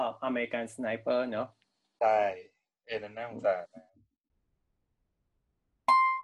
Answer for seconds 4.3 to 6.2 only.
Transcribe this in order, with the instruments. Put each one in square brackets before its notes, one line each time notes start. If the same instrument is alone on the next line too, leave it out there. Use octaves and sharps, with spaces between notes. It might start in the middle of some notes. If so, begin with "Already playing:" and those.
[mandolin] C6